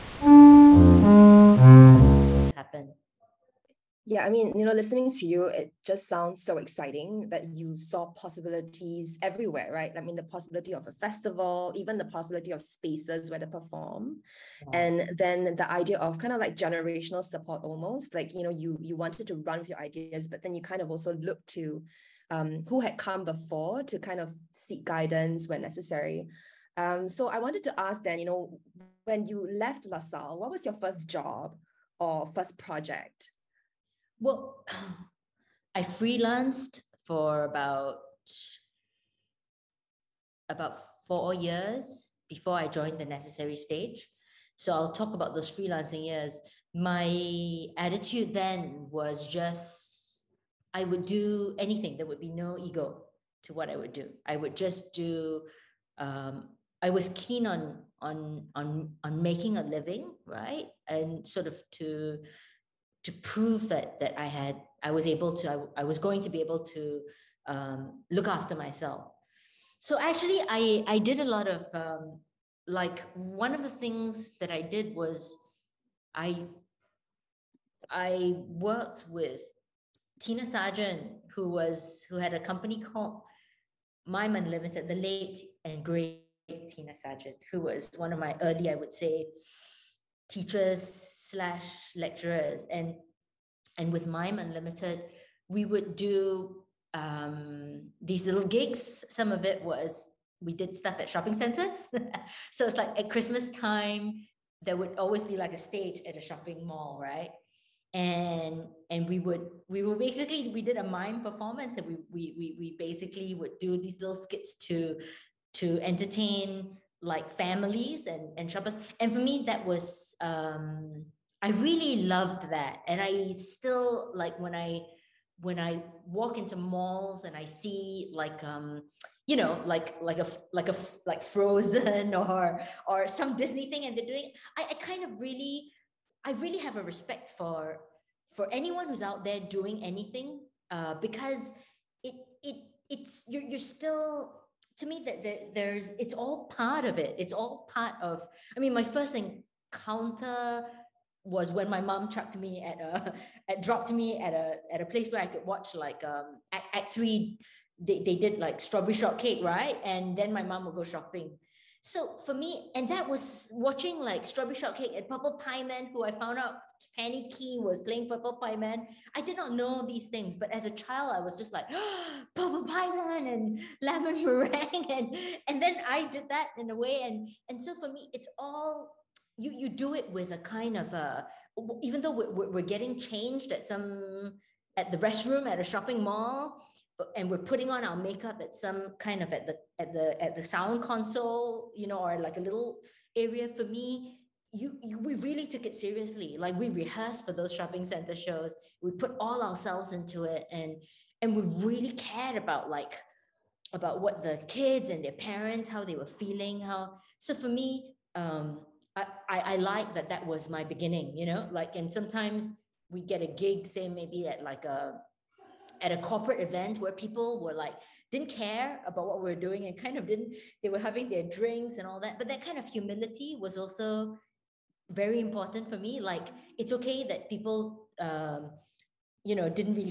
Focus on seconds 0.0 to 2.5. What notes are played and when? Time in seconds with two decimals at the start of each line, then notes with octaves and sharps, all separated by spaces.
0.23 D4
0.72 F2
1.04 G#3
1.59 C3
2.00 C#2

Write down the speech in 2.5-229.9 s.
happen. Yeah, I mean, you know, listening to you, it just sounds so exciting that you saw possibilities everywhere, right? I mean, the possibility of a festival, even the possibility of spaces where to perform. And then the idea of kind of like generational support almost, like, you know, you you wanted to run with your ideas, but then you kind of also look to um, who had come before to kind of seek guidance when necessary. Um, so I wanted to ask then, you know, when you left LaSalle, what was your first job or first project? Well, I freelanced for about about four years before I joined the necessary stage. So I'll talk about those freelancing years. My attitude then was just I would do anything. There would be no ego to what I would do. I would just do. Um, I was keen on on on on making a living, right, and sort of to to prove that that I had I was able to I, I was going to be able to um, look after myself. So actually, I I did a lot of um, like one of the things that I did was I I worked with Tina Sargent, who was who had a company called Mime Unlimited, the late and great Tina Sargent, who was one of my early, I would say, teachers slash lecturers. And and with mime unlimited we would do um, these little gigs. Some of it was we did stuff at shopping centers. So it's like at christmas time there would always be like a stage at a shopping mall right? And and we would we were basically we did a mime performance and we we we, we basically would do these little skits to to entertain like families and, and shoppers. And for me, that was, um, I really loved that. And I still like when I, when I walk into malls and I see like, um, you know, like, like a, like a, like Frozen or, or some Disney thing and they're doing, I, I kind of really, I really have a respect for, for anyone who's out there doing anything, uh, because it, it, it's, you're, you're still to me that there, there's it's all part of it. It's all part of i mean my first encounter was when my mom chucked me at a at dropped me at a at a place where I could watch like um act, act three. They, they did like strawberry shortcake right? And then my mom would go shopping so for me, and that was watching like Strawberry Shortcake and Purple Pie Man, who I found out Fanny Key was playing Purple Pie Man. I did not know these things, but as a child, I was just like oh, Purple Pie Man and lemon meringue, and and then I did that in a way, and and so for me, it's all you you do it with a kind of a even though we're, we're getting changed at some at the restroom at a shopping mall and we're putting on our makeup at some kind of at the at the at the sound console you know or like a little area. For me you, you we really took it seriously. Like we rehearsed for those shopping center shows. We put all ourselves into it. And and we really cared about like about what the kids and their parents how they were feeling how so for me um I, I, I like that that was my beginning you know? Like and sometimes we get a gig say maybe at like a at a corporate event where people were like didn't care about what we were doing and kind of didn't they were having their drinks and all that. But that kind of humility was also very important for me. Like it's okay that people um, you know didn't really